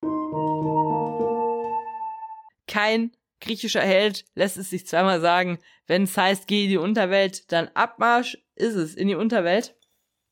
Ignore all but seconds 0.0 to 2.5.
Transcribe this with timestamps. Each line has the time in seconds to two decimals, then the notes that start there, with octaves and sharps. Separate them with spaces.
0.03 D#4 C6
0.32 D#3 A#5
0.61 D#3 A5
0.73 A#5
0.84 A5
0.90 A#3
1.19 A#3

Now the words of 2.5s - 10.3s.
kein griechischer Held lässt es sich zweimal sagen, wenn es heißt, geh in die Unterwelt, dann Abmarsch ist es in die Unterwelt.